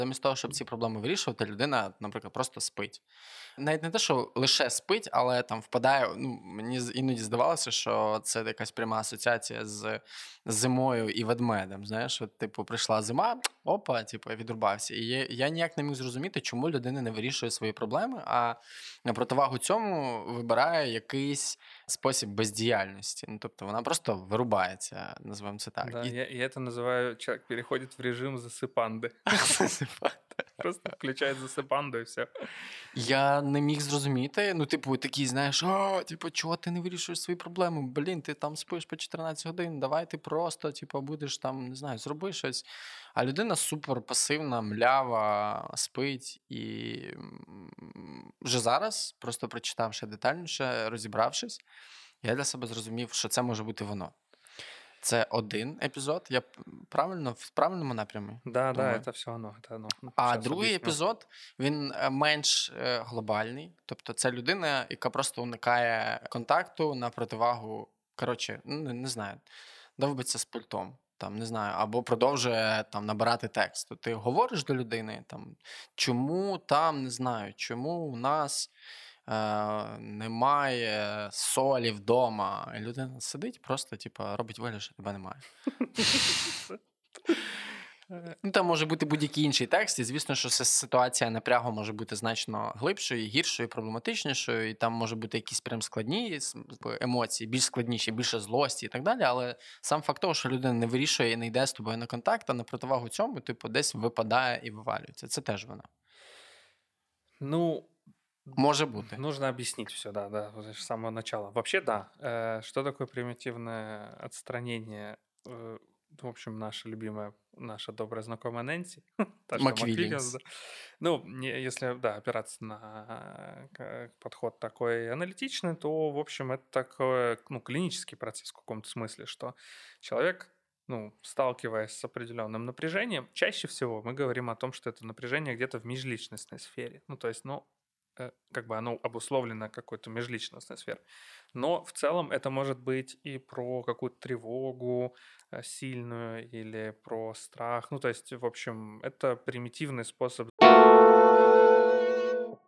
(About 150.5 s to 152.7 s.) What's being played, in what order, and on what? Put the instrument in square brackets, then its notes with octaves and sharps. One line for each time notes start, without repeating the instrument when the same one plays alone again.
[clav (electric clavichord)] A3 A#3 F4 [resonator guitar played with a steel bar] F#4 [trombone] A4 [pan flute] B4